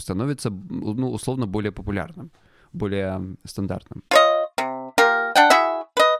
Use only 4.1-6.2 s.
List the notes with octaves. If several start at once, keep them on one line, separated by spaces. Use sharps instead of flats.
F4 C#5 D#5
C3
A#3 F4 G4 A#4
D4 F#5 G5
E4 F#4 G#4 E5
B4 D#5